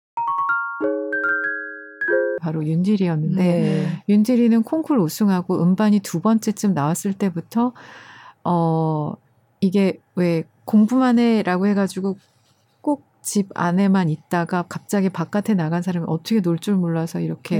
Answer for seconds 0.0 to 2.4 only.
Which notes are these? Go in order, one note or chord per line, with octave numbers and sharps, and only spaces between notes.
A#5
C#6
C#6
F6
D#4 G#4 C#5
G6
F6
G6
G#6
G#6
F4 G#4 C5 G6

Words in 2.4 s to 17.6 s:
바로 윤지리였는데 네. 윤지리는 콩쿠르 우승하고 음반이 두 번째쯤 나왔을 때부터 어 이게 왜 공부만 해라고 해가지고 집 안에만 있다가 갑자기 바깥에 나간 사람이 어떻게 놀줄 몰라서 이렇게